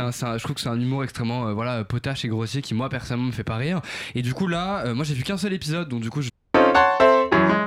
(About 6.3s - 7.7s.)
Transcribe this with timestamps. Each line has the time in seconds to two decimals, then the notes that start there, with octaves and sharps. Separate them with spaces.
6.54 C4 C#4 D#4 F4 A4
6.75 C#5 F#5 A5 C6
7.00 C4 A4 C5 E5
7.31 F#2 E3 F#3
7.49 G#3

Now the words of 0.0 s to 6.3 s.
Un- un- je trouve que c'est un humour extrêmement euh, voilà potache et grossier qui moi personnellement me fait pas rire. Et du coup là, euh, moi j'ai vu qu'un seul épisode donc du coup je